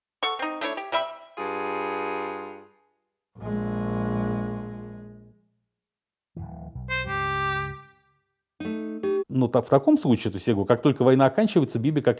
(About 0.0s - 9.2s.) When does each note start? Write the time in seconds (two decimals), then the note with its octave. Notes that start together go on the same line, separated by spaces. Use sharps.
0.23 A4 F#5 C#6
0.39 C4 D#4
0.61 A3 D4 E4 C#5
0.77 G4
0.92 C3 G3 E5 B5
1.38 G2 F4 G#4
3.38 A#1 G#3
6.36 D1 B1 E3
6.75 B1
6.90 C5
7.07 C#2 G2 C#3 G4
8.60 A3 D#4
9.03 D#4 G4